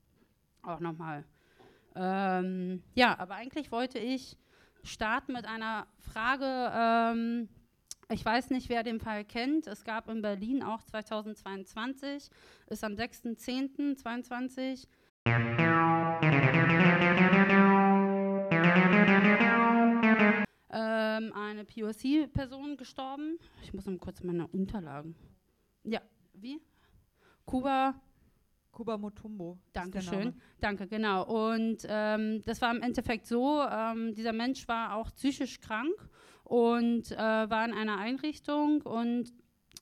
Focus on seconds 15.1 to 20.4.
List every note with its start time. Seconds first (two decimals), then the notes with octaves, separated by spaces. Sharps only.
15.26 A#2
15.58 E3
16.22 D#3
16.32 C#3
16.43 C3
16.54 E3
16.69 E3
16.80 F#3
16.85 F3
17.01 F3
17.17 F#3
17.33 G3
17.49 G3
18.51 E3
18.64 F3
18.76 F#3
18.92 G#3
19.08 G3
19.24 G#3
19.40 A#3
20.03 A3
20.19 G#3